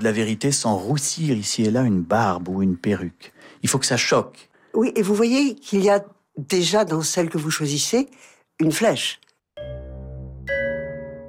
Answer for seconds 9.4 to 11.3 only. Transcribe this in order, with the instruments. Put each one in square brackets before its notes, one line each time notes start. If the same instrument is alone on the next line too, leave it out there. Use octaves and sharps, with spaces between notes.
[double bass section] C2 [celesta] D5
[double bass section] D#2 C#3 [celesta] C#5 G#6 B6